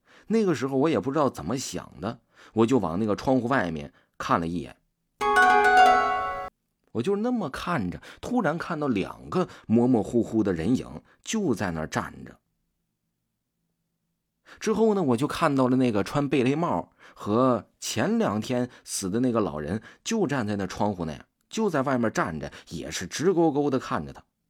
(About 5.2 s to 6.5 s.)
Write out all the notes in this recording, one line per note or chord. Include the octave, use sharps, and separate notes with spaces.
G#4 C#6
F#5
G5
G#4
F#5
C#5 F5
E5